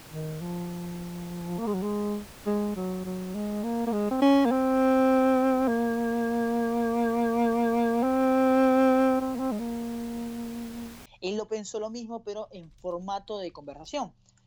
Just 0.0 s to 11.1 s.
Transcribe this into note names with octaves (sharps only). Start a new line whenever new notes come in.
D#3
F3
A#3
G#3
F#3
G#3
G#3
F#3
F#3
G#3
A#3
A#3
G#3
C4
C#4
A#3
C4
A#3
C4
C4
A#3
C4
G#3
A#3